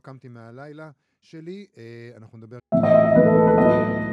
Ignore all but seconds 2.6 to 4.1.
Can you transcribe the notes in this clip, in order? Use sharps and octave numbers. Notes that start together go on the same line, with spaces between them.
A2 E3 B3 D#4 E5
D#5
E5
D#5
A2 E3 B3 D#4 B4
A4
A4
B4
A2 F#3 B3 E4 D#5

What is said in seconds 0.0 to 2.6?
קמתי מהלילה שלי. אה, אנחנו נדבר